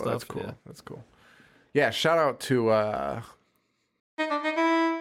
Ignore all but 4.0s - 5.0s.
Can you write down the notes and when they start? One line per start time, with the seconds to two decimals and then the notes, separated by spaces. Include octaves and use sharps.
4.19 D#4
4.31 D4
4.44 D#4
4.57 E4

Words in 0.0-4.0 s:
stuff. That's cool. Yeah. That's cool. Yeah, shout out to uh,